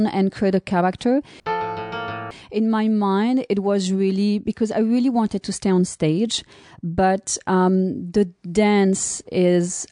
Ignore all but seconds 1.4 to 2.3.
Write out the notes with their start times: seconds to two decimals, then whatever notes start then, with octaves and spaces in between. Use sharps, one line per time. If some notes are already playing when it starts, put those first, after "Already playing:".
1.46 F3 A4
1.61 A2
1.77 A2
1.92 A#3
2.08 A2